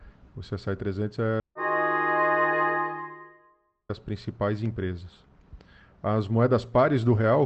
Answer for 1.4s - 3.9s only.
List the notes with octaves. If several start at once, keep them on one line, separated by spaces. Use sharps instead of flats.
D#3 F4 F#4 G#4 D#5 C6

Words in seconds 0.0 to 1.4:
O CSI 300 é